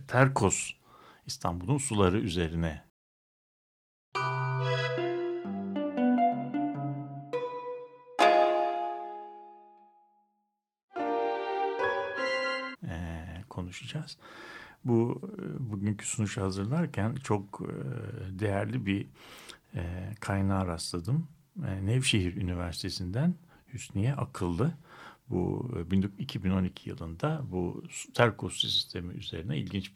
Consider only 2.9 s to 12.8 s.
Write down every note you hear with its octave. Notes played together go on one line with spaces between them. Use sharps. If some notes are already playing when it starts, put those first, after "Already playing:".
C3 G4 B5 D#6 F#6
B4 E5 G#6
F4
G2
D4
B3
F5
C#2
D4
C#3
B4
G#3 F4 G#4
D4 F4 G4 A#4
B4 C#5 G#6
C4 C6 F6 B6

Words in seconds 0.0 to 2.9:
Terkos İstanbul'un suları üzerine